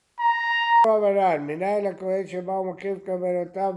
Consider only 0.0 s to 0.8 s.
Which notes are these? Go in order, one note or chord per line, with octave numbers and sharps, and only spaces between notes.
A#5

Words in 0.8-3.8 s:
רבנן, מנין לכהן שבא ומקריב קבלותיו